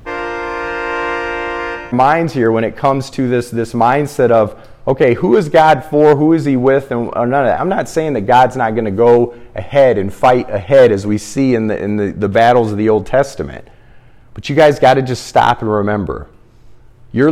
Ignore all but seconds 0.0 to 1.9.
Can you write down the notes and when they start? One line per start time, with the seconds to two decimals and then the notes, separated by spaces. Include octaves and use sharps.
0.06 D4 F4 A#4 C5